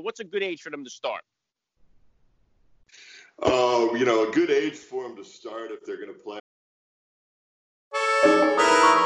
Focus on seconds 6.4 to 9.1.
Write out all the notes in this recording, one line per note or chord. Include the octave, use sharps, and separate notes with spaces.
A4 C#5
D#4 G#4 D5
G#5
E4 A#4 B4 D#6 E6
C#6